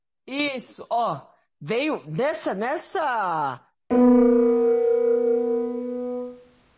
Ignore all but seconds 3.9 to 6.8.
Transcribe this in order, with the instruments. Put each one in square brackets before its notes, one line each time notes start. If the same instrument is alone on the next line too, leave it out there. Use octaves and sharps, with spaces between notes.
[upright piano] B3 [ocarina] A#4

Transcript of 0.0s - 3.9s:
Isso, ó. Veio, nessa, nessa,